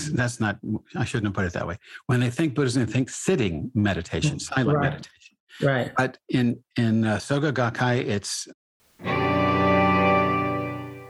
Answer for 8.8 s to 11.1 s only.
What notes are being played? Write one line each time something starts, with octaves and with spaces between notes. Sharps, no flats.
F#2 B2 D3 G4 B4 D5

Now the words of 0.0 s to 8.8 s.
That's not, I shouldn't have put it that way. When they think Buddhism, they think sitting meditation, silent right. meditation. Right. But in, in uh, Soka Gakkai, it's